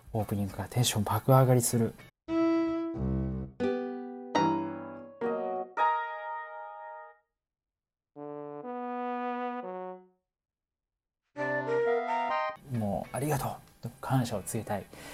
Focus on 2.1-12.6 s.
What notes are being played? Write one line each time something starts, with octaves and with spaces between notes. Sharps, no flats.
E4
C2
B3 G4
G2 E3 B4 C#5 A#5
B2 F#3 A#3 D#5
A#4 D#5 G#5 A#5
D3
B3
F#3
C3 D4 D5
A#4
B3 E5 F5
A#5
D#5 G5 C6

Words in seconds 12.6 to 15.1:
もうありがとう。感謝を告げたい、